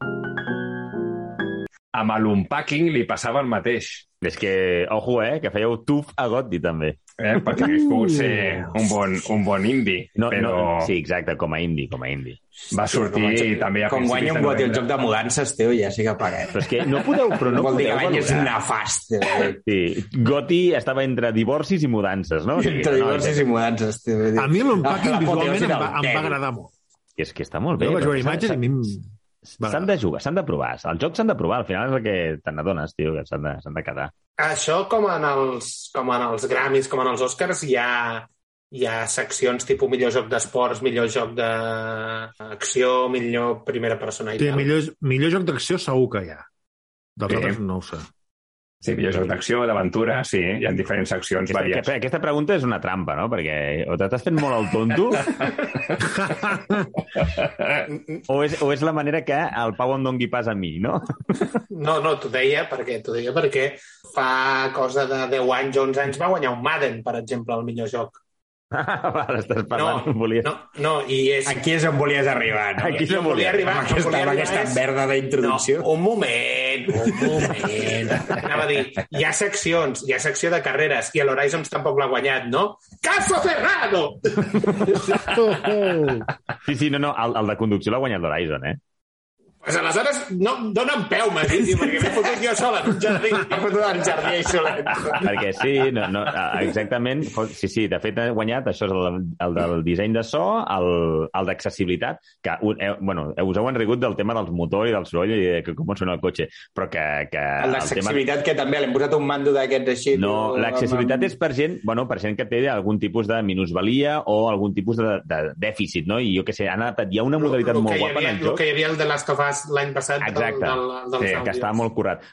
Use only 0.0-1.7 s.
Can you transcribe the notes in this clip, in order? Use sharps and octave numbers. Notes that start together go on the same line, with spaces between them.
C3 F3 G#3 F6
F#6
G#6
B2 F#3 G6
A#2 F3 G#3
A2 E3 G3 G#6